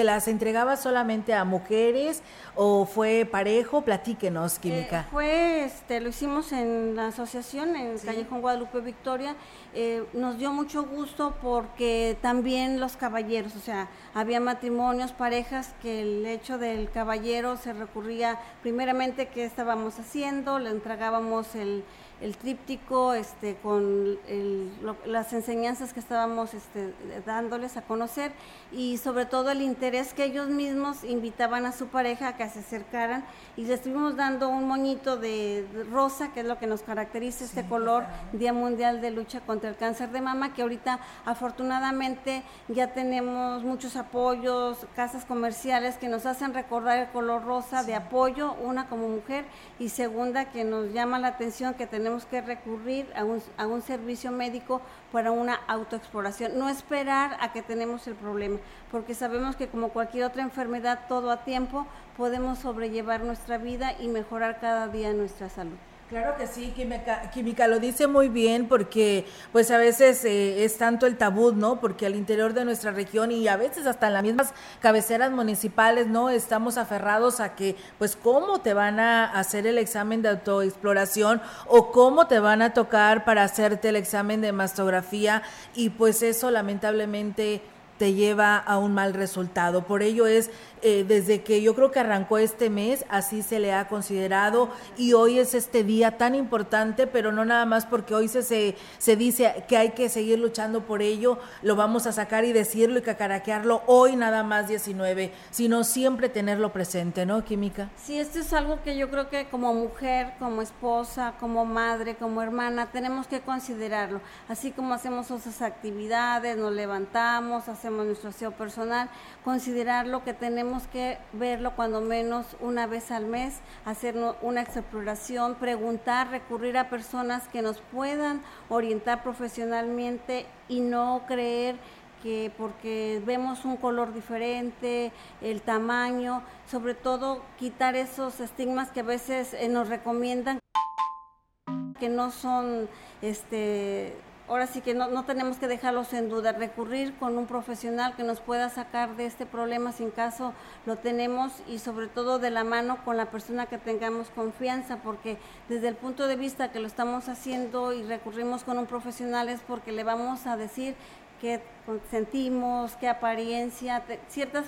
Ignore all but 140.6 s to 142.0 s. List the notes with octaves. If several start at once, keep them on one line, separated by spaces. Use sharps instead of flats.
A5 C6
A5 C6
E3 A3 C4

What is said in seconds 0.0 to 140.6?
las entregaba solamente a mujeres o fue parejo? Platíquenos, Química. Eh, fue, este, lo hicimos en la asociación, en ¿Sí? Callejón Guadalupe Victoria. Eh, nos dio mucho gusto porque también los caballeros, o sea, había matrimonios, parejas que el hecho del caballero se recurría primeramente qué estábamos haciendo, le entregábamos el el tríptico este, con el, lo, las enseñanzas que estábamos este, dándoles a conocer y sobre todo el interés que ellos mismos invitaban a su pareja a que se acercaran y les estuvimos dando un moñito de, rosa, que es lo que nos caracteriza este sí, color, claro. Día Mundial de Lucha contra el Cáncer de Mama, que ahorita afortunadamente ya tenemos muchos apoyos, casas comerciales que nos hacen recordar el color rosa sí. de apoyo, una como mujer y segunda que nos llama la atención que tenemos tenemos que recurrir a un, a un servicio médico para una autoexploración, no esperar a que tenemos el problema, porque sabemos que como cualquier otra enfermedad, todo a tiempo, podemos sobrellevar nuestra vida y mejorar cada día nuestra salud. Claro que sí, Química, Química lo dice muy bien porque pues a veces eh, es tanto el tabú, ¿no? Porque al interior de nuestra región y a veces hasta en las mismas cabeceras municipales, ¿no? Estamos aferrados a que pues cómo te van a hacer el examen de autoexploración o cómo te van a tocar para hacerte el examen de mastografía y pues eso lamentablemente te lleva a un mal resultado. Por ello es eh, desde que yo creo que arrancó este mes, así se le ha considerado y hoy es este día tan importante, pero no nada más porque hoy se, se, se dice que hay que seguir luchando por ello, lo vamos a sacar y decirlo y cacaraquearlo hoy nada más 19, sino siempre tenerlo presente, ¿no, Química? Sí, esto es algo que yo creo que como mujer, como esposa, como madre, como hermana, tenemos que considerarlo. Así como hacemos otras actividades, nos levantamos, hacemos nuestro aseo personal, considerar lo que tenemos que verlo cuando menos una vez al mes, hacer una exploración, preguntar, recurrir a personas que nos puedan orientar profesionalmente y no creer que porque vemos un color diferente, el tamaño, sobre todo quitar esos estigmas que a veces eh, nos recomiendan